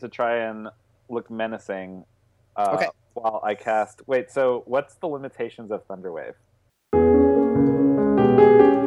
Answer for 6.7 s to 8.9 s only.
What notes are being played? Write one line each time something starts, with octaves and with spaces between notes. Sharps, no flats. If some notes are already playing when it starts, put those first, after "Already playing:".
E2 G#4
C#4
A#3
C#2
C#4
G#3
B2 G4
B2 G#4
C#4 G4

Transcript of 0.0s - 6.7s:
to try and look menacing. Uh, Okay. While I cast. Wait. So what's the limitations of Thunderwave?